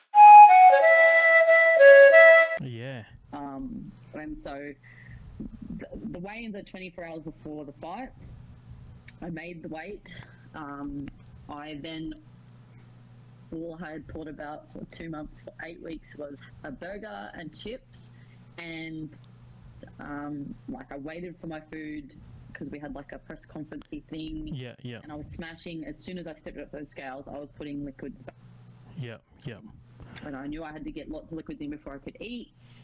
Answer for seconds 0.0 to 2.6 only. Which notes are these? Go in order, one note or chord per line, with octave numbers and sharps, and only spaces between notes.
G#5
F#5
C#5
E5
E5
C#5
E5